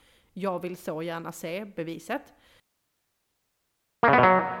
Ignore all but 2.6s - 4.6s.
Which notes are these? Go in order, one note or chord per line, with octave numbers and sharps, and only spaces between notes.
A#3
C#3
B3
B2
F#3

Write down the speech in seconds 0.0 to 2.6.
Jag vill så gärna se beviset.